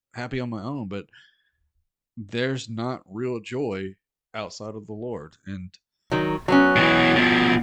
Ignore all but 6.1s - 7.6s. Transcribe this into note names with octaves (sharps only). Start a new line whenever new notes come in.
D#3 F#3
F#3 B3 C#4
B2 E3
B2 F3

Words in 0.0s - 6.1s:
happy on my own but there's not real joy outside of the lord and